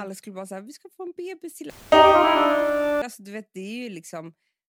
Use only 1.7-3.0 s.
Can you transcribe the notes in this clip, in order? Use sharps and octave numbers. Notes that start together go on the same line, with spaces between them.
D#4 G4
G4
F4
E4
D4